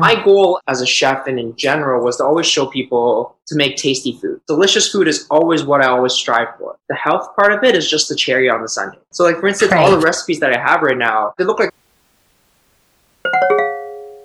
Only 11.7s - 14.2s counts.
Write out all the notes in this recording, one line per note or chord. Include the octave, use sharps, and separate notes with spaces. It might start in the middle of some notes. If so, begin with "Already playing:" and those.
C5
F#5
C#5
G#4
F5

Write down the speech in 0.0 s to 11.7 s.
My goal as a chef and in general was to always show people to make tasty food. Delicious food is always what I always strive for. The health part of it is just the cherry on the sundae. So like for instance, all the recipes that I have right now, they look like